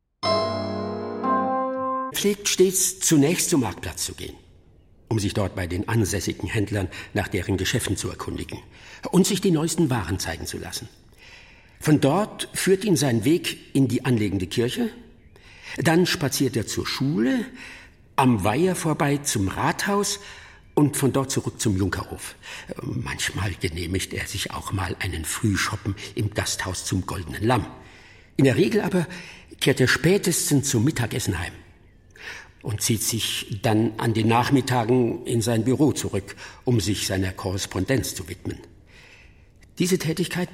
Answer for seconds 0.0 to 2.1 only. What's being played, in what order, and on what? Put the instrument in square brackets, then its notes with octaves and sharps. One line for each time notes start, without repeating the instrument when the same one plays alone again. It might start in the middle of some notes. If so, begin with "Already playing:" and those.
[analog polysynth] G2 A#2 G#3 [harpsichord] E5 C6
[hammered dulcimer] C4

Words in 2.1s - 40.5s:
pflegt stets zunächst zum Marktplatz zu gehen um sich dort bei den ansässigen Händlern nach deren Geschäften zu erkundigen und sich die neuesten Waren zeigen zu lassen. Von dort führt ihn sein Weg in die anlegende Kirche, dann spaziert er zur Schule, am Weiher vorbei zum Rathaus und von dort zurück zum Junkerhof. Manchmal genehmigt er sich auch mal einen Frühschoppen im Gasthaus zum Goldenen Lamm. In der Regel aber kehrt er spätestens zum Mittagessen heim und zieht sich dann an den Nachmittagen in sein Büro zurück, um sich seiner Korrespondenz zu widmen. Diese Tätigkeit